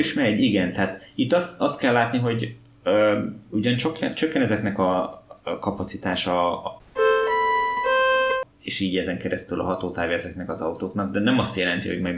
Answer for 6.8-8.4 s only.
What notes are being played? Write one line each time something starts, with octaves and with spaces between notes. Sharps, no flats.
A4 C5
B5
C5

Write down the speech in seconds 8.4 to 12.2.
és így ezen keresztül a hatótávja ezeknek az autóknak, de nem azt jelenti, hogy majd